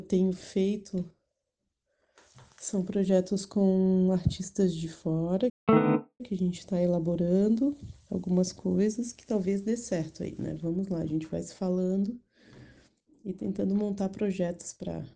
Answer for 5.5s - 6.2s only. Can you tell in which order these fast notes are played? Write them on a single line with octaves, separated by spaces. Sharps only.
A3 D#3 B3 D3